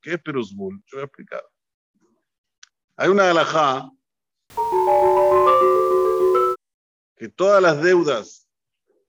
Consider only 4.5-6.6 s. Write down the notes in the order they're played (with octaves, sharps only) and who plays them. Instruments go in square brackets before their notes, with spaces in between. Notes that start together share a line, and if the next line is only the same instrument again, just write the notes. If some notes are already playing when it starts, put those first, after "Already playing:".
[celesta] A4 A#5
F#4 A5
D5 G#5
F#4 A5
D5 B5
F#4 C6
C5 D6
F#4
A4
F#4
A4
F#4
B4 E6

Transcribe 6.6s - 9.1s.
que todas las deudas